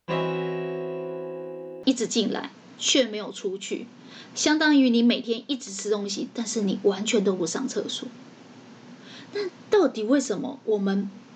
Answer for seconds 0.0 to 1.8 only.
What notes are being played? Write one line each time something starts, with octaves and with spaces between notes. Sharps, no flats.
E3 C4 C#4 F#4 D#5 E5